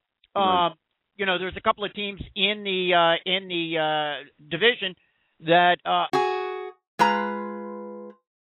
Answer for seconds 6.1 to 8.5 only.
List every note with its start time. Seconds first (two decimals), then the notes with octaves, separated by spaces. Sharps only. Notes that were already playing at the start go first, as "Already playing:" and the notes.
6.13 F#4 G#4
6.99 G#3 F4 B4 A#5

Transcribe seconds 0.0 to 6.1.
Um you know there's a couple of teams in the uh in the uh division that uh